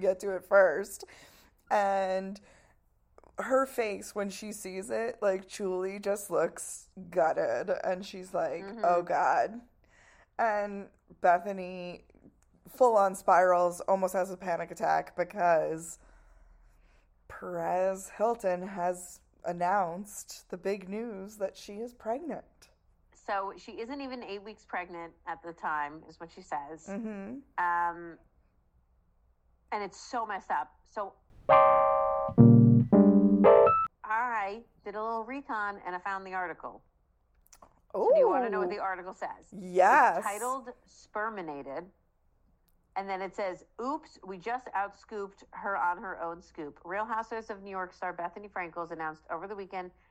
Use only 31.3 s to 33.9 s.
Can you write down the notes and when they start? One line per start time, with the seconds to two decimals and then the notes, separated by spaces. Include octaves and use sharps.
31.49 C#5 D#5 G5 A5 C6 D6
32.38 A#2 C#3 G3 A#3
32.92 G3 G#3 D4
33.44 G#4 A#4 C5 D5 E5 A5
33.67 E6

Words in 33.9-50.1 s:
I did a little recon and I found the article. Oh, Do you want to know what the article says? Yes. It's titled Sperminated. And then it says, Oops, we just outscooped her on her own scoop. Real Housewives of New York star Bethenny Frankel's announced over the weekend